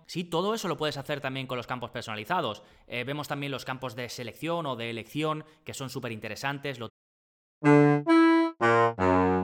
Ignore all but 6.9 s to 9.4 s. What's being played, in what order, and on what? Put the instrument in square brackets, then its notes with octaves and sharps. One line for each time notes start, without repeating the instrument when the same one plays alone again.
[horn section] D3
E4
A#2
F#2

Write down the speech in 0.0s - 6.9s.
Sí, todo eso lo puedes hacer también con los campos personalizados. Eh, vemos también los campos de selección o de elección, que son súper interesantes, lo